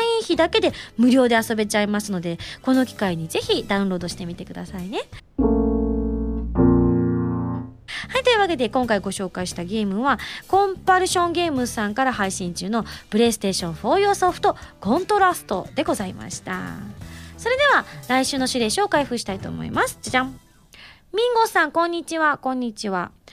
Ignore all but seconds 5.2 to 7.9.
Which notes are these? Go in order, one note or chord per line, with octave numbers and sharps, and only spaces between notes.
A#1 A3 A#3 C#4
F2 A#2